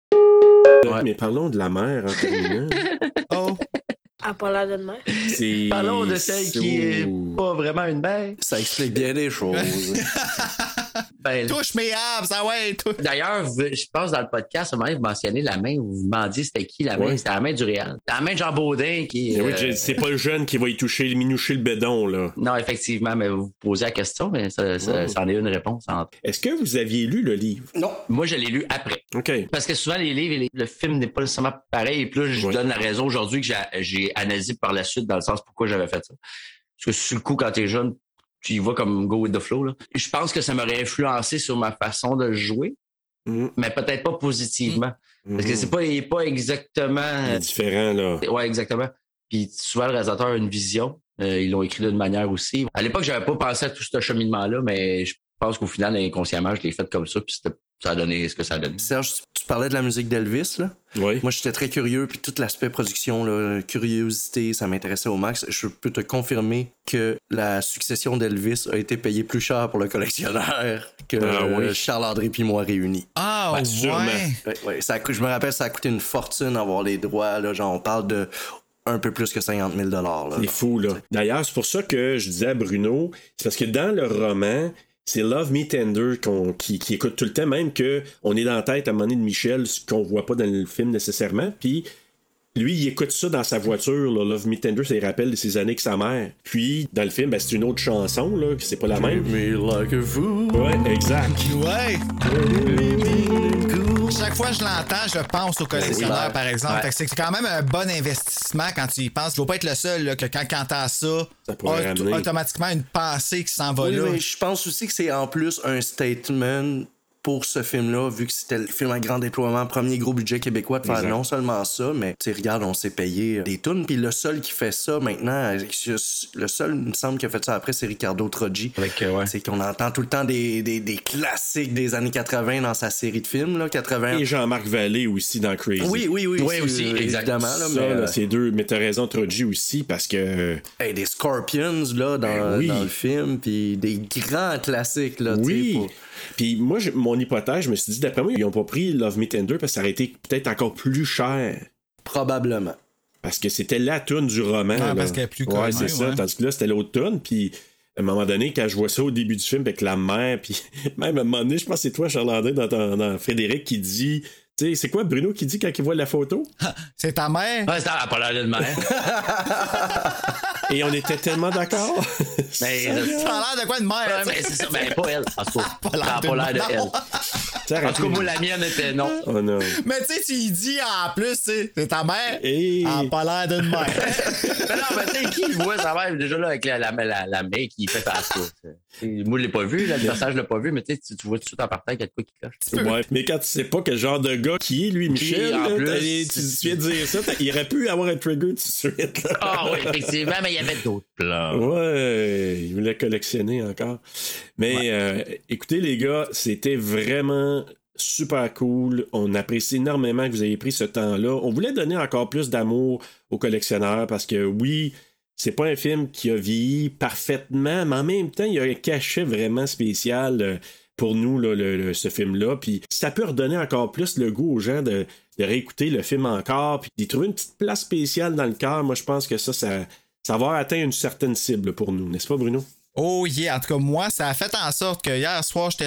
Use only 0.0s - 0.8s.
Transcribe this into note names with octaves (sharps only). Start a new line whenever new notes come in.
G#4
G#4
C#5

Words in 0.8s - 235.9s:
Ouais. Mais parlons de la mère en terminant. Oh. À pas l'air de mère. Parlons de celle qui est pas vraiment une mère. Ça explique bien des choses. Ben, Touche mes abs, ah ouais, touche. D'ailleurs, je pense dans le podcast, à un moment donné, vous mentionnez la main, vous vous demandiez c'était qui la main, Ouais. c'était la main du Réal. La main de Jean Baudin qui oui, euh, je- c'est pas le jeune qui va y toucher, minoucher le bédon, là. Non, effectivement, mais vous vous posez la question, mais ça, ça, Ouais. ça en est une réponse. Est-ce que vous aviez lu le livre? non. Moi, je l'ai lu après. OK. Parce que souvent, les livres et les- le film n'est pas nécessairement pareil. Et puis là, je Ouais. donne la raison aujourd'hui que j'ai- j'ai analysé par la suite dans le sens pourquoi j'avais fait ça. Parce que sur le coup, quand t'es jeune, tu y vas comme go with the flow. Là. Je pense que ça m'aurait influencé sur ma façon de jouer, Mm. mais peut-être pas positivement. Parce que c'est pas, il est pas exactement... C'est différent, là. Ouais, exactement. Puis souvent, le réalisateur a une vision. Euh, ils l'ont écrit d'une manière aussi. À l'époque, j'avais pas pensé à tout ce cheminement-là, mais je pense qu'au final, inconsciemment, je l'ai fait comme ça, puis c'était- ça a donné ce que ça a donné. Serge, tu parlais de la musique d'Elvis, là. Oui. Moi, j'étais très curieux, puis tout l'aspect production, là, curiosité, ça m'intéressait au max. Je peux te confirmer que la succession d'Elvis a été payée plus cher pour le collectionneur que Ah oui. euh, Charles-André puis moi réunis. Ah, Ben, ouais. sûrement. Ouais, ouais, ça je me rappelle, ça a coûté une fortune avoir les droits, là, genre, on parle de un peu plus que 50 000 là. C'est fou, là. D'ailleurs, c'est pour ça que je disais à Bruno, c'est parce que dans le roman, c'est Love Me Tender qu'on, qui, qui écoute tout le temps, même que on est dans la tête à un moment donné de Michel, ce qu'on voit pas dans le film nécessairement. Puis lui, il écoute ça dans sa voiture, là, Love Me Tender, ça lui rappelle de ses années avec sa mère. Puis, dans le film, ben, c'est une autre chanson, là, que c'est pas la même. Me like a fool. Ouais, exact. Ouais. Chaque fois que je l'entends, je pense au collectionneur, Oui. par exemple. Ouais. Fait que c'est quand même un bon investissement quand tu y penses. Tu vas pas être le seul là, que quand tu entends ça, ramener. automatiquement une pensée qui s'en va Oui, là. mais je pense aussi que c'est en plus un statement pour ce film-là, vu que c'était le film à grand déploiement, premier gros budget québécois, de faire non seulement ça, mais tu sais, regarde, on s'est payé des tunes, puis le seul qui fait ça maintenant, le seul, il me semble, qui a fait ça après, c'est Ricardo Troggi. C'est qu'on entend tout le temps des, des, des classiques des années 80 dans sa série de films, là, 80. Et Jean-Marc Vallée aussi dans Crazy. Oui, oui, oui. Oui, aussi, exact. Évidemment, là, Ça, mais. euh, c'est deux. Mais t'as raison, Troji aussi, parce que. hey, des Scorpions, là, dans, Ben oui. dans le film, puis des grands classiques, là, Oui. pour- Puis moi, je- mon hypothèse, je me suis dit, d'après moi, ils ont pas pris Love Me Tender parce que ça aurait été peut-être encore plus cher. Probablement. Parce que c'était la tune du roman. Ah, là. parce qu'elle est plus Ouais, connue, c'est ça. ouais. Tandis que là, c'était l'autre tune. Puis à un moment donné, quand je vois ça au début du film avec la mère, puis même à un moment donné, je pense que c'est toi, Charlandin, dans, ton- dans Frédéric, qui dit. Tu sais, c'est quoi Bruno qui dit quand il voit la photo? C'est ta mère? Ouais, ça n'a pas de mère. Et on était tellement d'accord. Mais, Ça a l'air de quoi de mère? Mais c'est ça. Ben, pas elle. En tout cas, Pas l'air de pas l'air de mère. elle. En tout cas, moi, la mienne était non. Oh non. Mais tu sais, tu y dis en plus, tu sais, c'est ta mère. Et- Elle a pas l'air d'une mère. Mais non, mais tu sais, qui voit sa mère déjà là avec la, la, la, la main qui fait face ça? Moi, je l'ai pas vu, là, le personnage je l'ai pas vu, mais tu sais, tu tu vois tout de suite en partant qu'il y a de quoi qui cloche. Ouais, mais quand tu sais pas quel genre de gars qui est, lui, Michel, en là, plus, t'as- tu tu viens de dire ça, il aurait pu avoir un trigger tout de suite. Ah oui, effectivement, mais il y avait d'autres plans. Ouais, il voulait collectionner encore. Mais euh, écoutez les gars, c'était vraiment super cool. On apprécie énormément que vous ayez pris ce temps-là. On voulait donner encore plus d'amour aux collectionneurs parce que oui, c'est pas un film qui a vieilli parfaitement, mais en même temps, il y a un cachet vraiment spécial euh, pour nous, là, le- le- ce film-là. Puis ça peut redonner encore plus le goût aux gens de, de réécouter le film encore, puis d'y trouver une petite place spéciale dans le cœur. Moi, je pense que ça, ça, ça va atteindre une certaine cible pour nous, n'est-ce pas, Bruno? Oh yeah, en tout cas moi, ça a fait en sorte que hier soir, j'étais